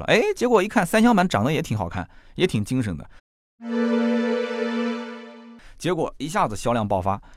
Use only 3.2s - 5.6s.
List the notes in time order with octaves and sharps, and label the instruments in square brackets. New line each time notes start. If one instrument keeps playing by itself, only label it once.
[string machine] A#3 A4 B4 D5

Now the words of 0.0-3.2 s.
哎，结果一看三厢版长得也挺好看，也挺精神的。